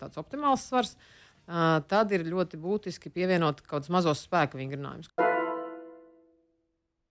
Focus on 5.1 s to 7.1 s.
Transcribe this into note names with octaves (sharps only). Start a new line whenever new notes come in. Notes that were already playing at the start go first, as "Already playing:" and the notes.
E4 F4 A4 B4 F5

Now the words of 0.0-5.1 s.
tāds optimāls svars. Uh, tad ir ļoti būtiski pievienot kaut kādus mazus spēku vingrinājumus.